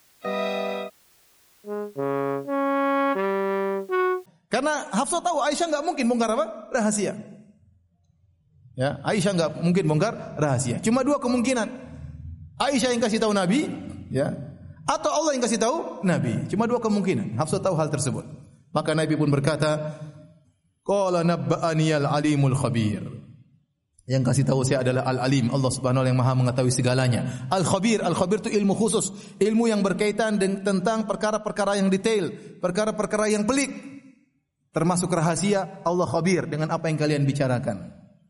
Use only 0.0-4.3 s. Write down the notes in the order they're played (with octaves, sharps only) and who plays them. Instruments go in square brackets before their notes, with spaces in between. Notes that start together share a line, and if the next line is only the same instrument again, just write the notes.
[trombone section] G3 [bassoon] B3 [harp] D#5 [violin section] E5 D#6
[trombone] G#3
C#3
C#4
G3
F#4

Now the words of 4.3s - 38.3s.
Karena Hafsah tahu Aisyah enggak mungkin bongkar apa? Rahasia. Ya, Aisyah enggak mungkin bongkar rahasia. Cuma dua kemungkinan. Aisyah yang kasih tahu Nabi, ya, atau Allah yang kasih tahu Nabi. Cuma dua kemungkinan. Hafsah tahu hal tersebut. Maka Nabi pun berkata, "Qala nabba'aniyal alimul khabir." Yang kasih tahu saya adalah Al-Alim, Allah Subhanahu yang Maha mengetahui segalanya. Al-Khabir, Al-Khabir itu ilmu khusus, ilmu yang berkaitan dengan tentang perkara-perkara yang detail, perkara-perkara yang pelik. Termasuk rahasia Allah Khabir dengan apa yang kalian bicarakan.